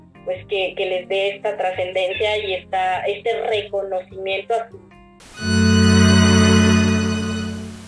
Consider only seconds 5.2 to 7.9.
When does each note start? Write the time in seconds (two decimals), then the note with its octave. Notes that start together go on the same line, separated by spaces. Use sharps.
5.39 F#2 D3 A3 D#6 F#6